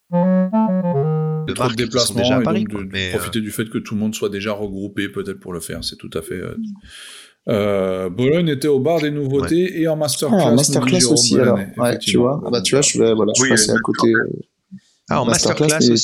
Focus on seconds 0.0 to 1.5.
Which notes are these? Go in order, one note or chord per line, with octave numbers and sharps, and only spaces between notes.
F3
F#3
A3
F#3
F3
C#3
D#3